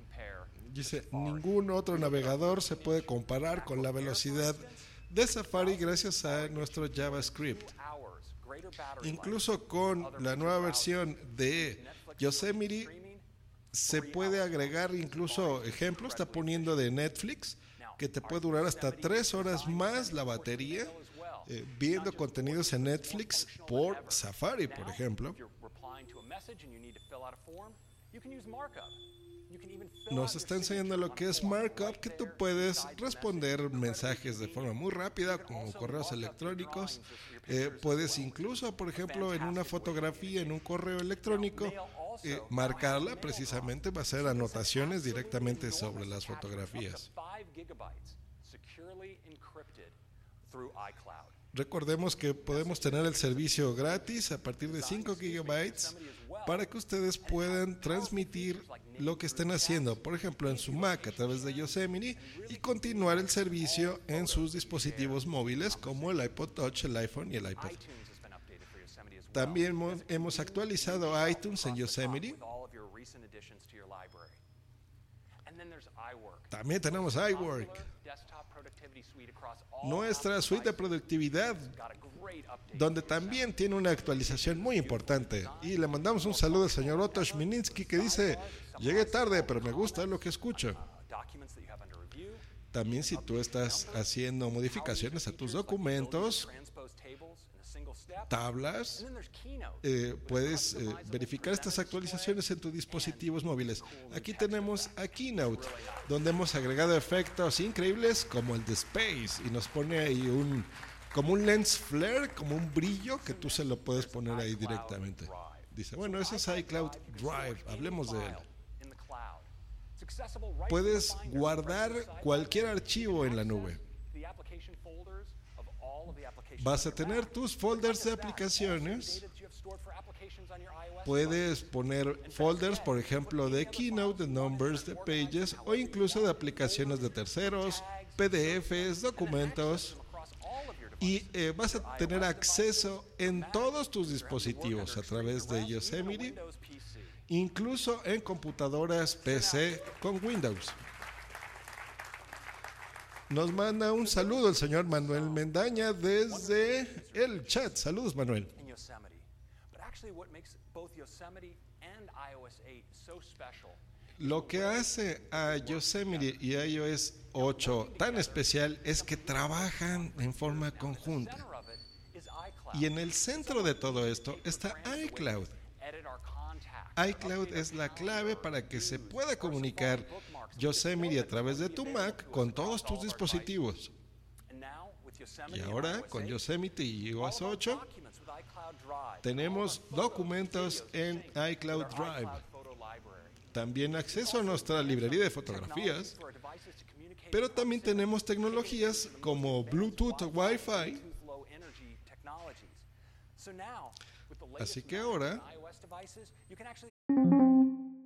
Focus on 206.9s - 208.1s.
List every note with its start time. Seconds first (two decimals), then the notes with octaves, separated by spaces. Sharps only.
207.09 C#4
207.17 C4
207.24 F3
207.32 C#4
207.39 C4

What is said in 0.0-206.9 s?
Dice, ningún otro navegador se puede comparar con la velocidad de Safari gracias a nuestro JavaScript. Incluso con la nueva versión de Yosemite se puede agregar incluso ejemplos, está poniendo de Netflix, que te puede durar hasta tres horas más la batería eh, viendo contenidos en Netflix por Safari, por ejemplo. Nos está enseñando lo que es markup, que tú puedes responder mensajes de forma muy rápida, como correos electrónicos. Eh, puedes incluso, por ejemplo, en una fotografía, en un correo electrónico, eh, marcarla precisamente, va a hacer anotaciones directamente sobre las fotografías. Recordemos que podemos tener el servicio gratis a partir de 5 gigabytes para que ustedes puedan transmitir lo que estén haciendo, por ejemplo, en su Mac a través de Yosemite y continuar el servicio en sus dispositivos móviles como el iPod Touch, el iPhone y el iPad. También hemos actualizado iTunes en Yosemite también tenemos iWork, nuestra suite de productividad, donde también tiene una actualización muy importante. Y le mandamos un saludo al señor Otto Schmininsky que dice, llegué tarde, pero me gusta lo que escucho. También si tú estás haciendo modificaciones a tus documentos, tablas, eh, puedes eh, verificar estas actualizaciones en tus dispositivos móviles. Aquí tenemos a Keynote, donde hemos agregado efectos increíbles como el de Space y nos pone ahí un como un lens flare, como un brillo que tú se lo puedes poner ahí directamente. Dice, bueno, ese es iCloud Drive, hablemos de él. Puedes guardar cualquier archivo en la nube. Vas a tener tus folders de aplicaciones. Puedes poner folders, por ejemplo, de Keynote, de Numbers, de Pages o incluso de aplicaciones de terceros, PDFs, documentos. Y eh, vas a tener acceso en todos tus dispositivos a través de Yosemite, incluso en computadoras PC con Windows. Nos manda un saludo el señor Manuel Mendaña desde el chat. Saludos, Manuel. Lo que hace a Yosemite y iOS 8 tan especial es que trabajan en forma conjunta. Y en el centro de todo esto está iCloud. iCloud es la clave para que se pueda comunicar Yosemite a través de tu Mac con todos tus dispositivos. Y ahora con Yosemite y iOS 8 tenemos documentos en iCloud Drive. También acceso a nuestra librería de fotografías. Pero también tenemos tecnologías como Bluetooth Wi-Fi. Así que ahora